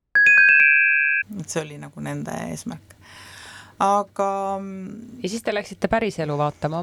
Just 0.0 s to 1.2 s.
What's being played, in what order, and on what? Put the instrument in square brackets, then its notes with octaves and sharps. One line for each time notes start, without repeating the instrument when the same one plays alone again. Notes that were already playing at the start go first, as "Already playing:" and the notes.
[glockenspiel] G#6
D#7
G6
E7
D7